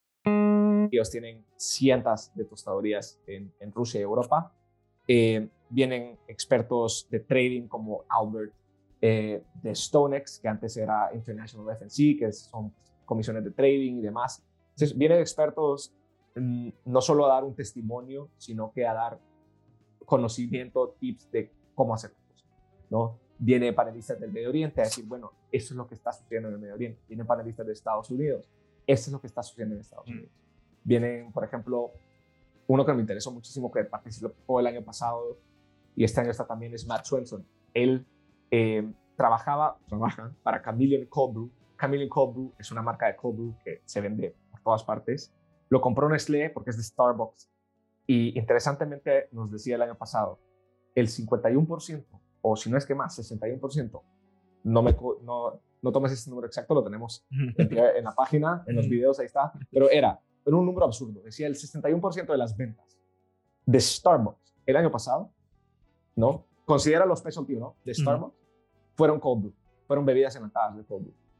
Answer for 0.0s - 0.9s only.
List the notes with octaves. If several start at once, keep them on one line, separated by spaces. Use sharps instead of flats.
G#3